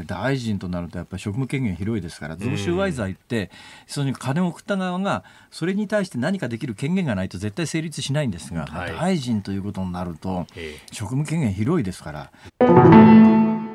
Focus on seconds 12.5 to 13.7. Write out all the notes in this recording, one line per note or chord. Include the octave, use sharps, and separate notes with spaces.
B3
F3
B2
E3
A3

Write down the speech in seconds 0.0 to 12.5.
大臣となるとやっぱり職務権限広いですから、贈収賄罪って、それに金を送った側が、それに対して何かできる権限がないと絶対成立しないんですが、はい。大臣ということになるとええ、職務権限広いですから、